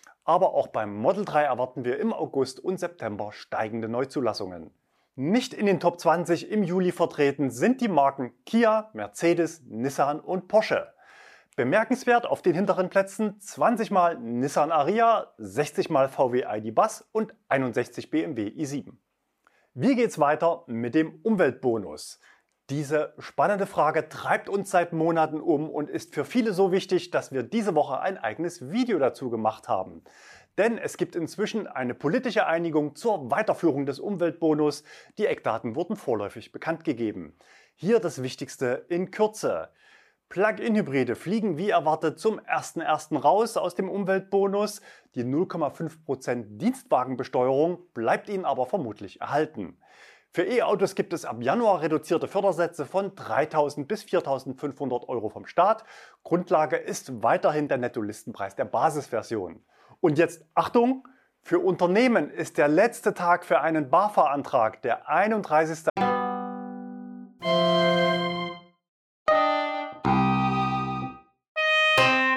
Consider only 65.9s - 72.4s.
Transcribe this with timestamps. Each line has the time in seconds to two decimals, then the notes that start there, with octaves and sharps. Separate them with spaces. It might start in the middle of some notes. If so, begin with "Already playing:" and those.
65.97 G3 B3
67.44 F3 C5 E5 C6
69.28 D4 D#5 G5
70.05 C2 G4 D#6
71.57 D#5
71.98 C4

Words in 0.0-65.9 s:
Aber auch beim Model 3 erwarten wir im August und September steigende Neuzulassungen. Nicht in den Top 20 im Juli vertreten sind die Marken Kia, Mercedes, Nissan und Porsche. Bemerkenswert auf den hinteren Plätzen 20 mal Nissan Ariya, 60 mal VW ID Bus und 61 BMW i7. Wie geht's weiter mit dem Umweltbonus? Diese spannende Frage treibt uns seit Monaten um und ist für viele so wichtig, dass wir diese Woche ein eigenes Video dazu gemacht haben. Denn es gibt inzwischen eine politische Einigung zur Weiterführung des Umweltbonus. Die Eckdaten wurden vorläufig bekannt gegeben. Hier das Wichtigste in Kürze. Plug-in-Hybride fliegen wie erwartet zum 1.1. raus aus dem Umweltbonus. Die 0,5% Dienstwagenbesteuerung bleibt ihnen aber vermutlich erhalten. Für E-Autos gibt es ab Januar reduzierte Fördersätze von 3.000 bis 4.500 Euro vom Staat. Grundlage ist weiterhin der Nettolistenpreis der Basisversion. Und jetzt Achtung! Für Unternehmen ist der letzte Tag für einen BAFA-Antrag der 31.